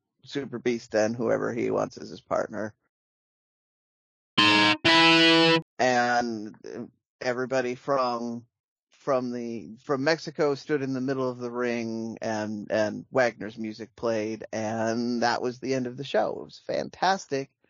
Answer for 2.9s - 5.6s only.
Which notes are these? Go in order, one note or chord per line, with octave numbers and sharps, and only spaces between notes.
D#4 C6
E3 B4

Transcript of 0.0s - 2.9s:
Super Beast and whoever he wants as his partner.